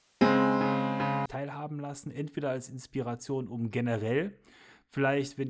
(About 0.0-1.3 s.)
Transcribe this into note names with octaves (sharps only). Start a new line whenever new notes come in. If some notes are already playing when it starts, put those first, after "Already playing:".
C#3 G#3 C4
C#3
C#3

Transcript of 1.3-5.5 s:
teilhaben lassen, entweder als Inspiration, um generell Vielleicht, wenn